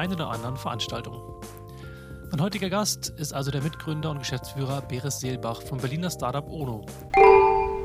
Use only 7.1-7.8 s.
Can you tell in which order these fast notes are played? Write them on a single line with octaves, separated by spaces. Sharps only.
G5 G4 A4 B5 A5